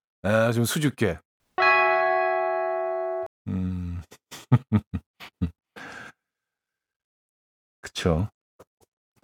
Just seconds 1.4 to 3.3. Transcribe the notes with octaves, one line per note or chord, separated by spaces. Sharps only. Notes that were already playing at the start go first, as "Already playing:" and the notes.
F#4 E5 G#5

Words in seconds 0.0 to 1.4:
아, 좀 수줍게.